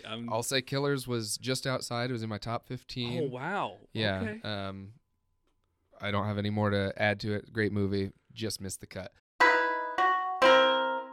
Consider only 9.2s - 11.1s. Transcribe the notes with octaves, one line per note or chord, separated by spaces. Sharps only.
D#4 E4 B4
F#4
C4 E4 A#4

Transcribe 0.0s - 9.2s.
I'm, I'll say Killers was just outside. It was in my top fifteen. oh wow. Yeah. Okay. Um, I don't have any more to add to it. Great movie. Just missed the cut.